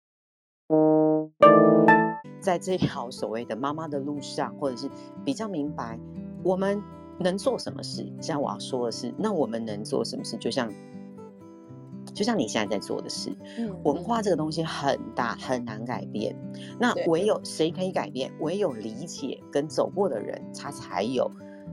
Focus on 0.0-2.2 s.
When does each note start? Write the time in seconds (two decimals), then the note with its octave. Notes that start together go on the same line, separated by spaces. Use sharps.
0.71 D#3
1.43 D#3 E3 A3 D5
1.88 A5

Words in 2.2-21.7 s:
在这条所谓的妈妈的路上，或者是比较明白我们能做什么事。现在我要说的是，那我们能做什么事？就像。就像你现在在做的事，嗯，文化这个东西很大，很难改变。那唯有谁可以改变？唯有理解跟走过的人，他才有，